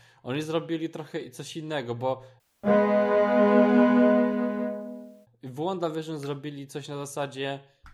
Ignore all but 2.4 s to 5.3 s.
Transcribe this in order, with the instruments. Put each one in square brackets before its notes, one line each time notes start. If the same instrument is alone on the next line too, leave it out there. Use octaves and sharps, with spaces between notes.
[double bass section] G#3 B3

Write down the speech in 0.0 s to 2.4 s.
oni zrobili trochę coś innego, bo